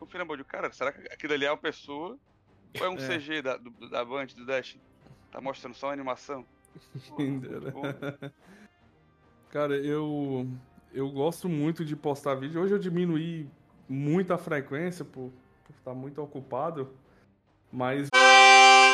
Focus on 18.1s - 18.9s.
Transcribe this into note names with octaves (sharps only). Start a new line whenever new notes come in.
C4 G4 G5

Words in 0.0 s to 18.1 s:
o Finambode. Cara, será que aquilo ali é uma pessoa? Ou é um É. CG da, do, da Band, do Dash? Tá mostrando só uma animação? Pô, bom. Cara, eu eu gosto muito de postar vídeo. Hoje eu diminuí muito a frequência por por estar muito ocupado. Mas